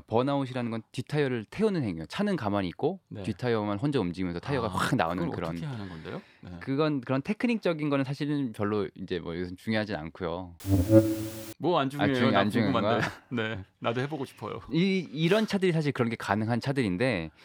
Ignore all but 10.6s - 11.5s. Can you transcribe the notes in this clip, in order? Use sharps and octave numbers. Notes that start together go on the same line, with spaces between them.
G2
F2
A2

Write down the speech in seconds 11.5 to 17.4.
뭐 안 중요해요. 아, 안 중요한 거. 네, 나도 해 보고 싶어요. 이 이런 차들이 사실 그런 게 가능한 차들인데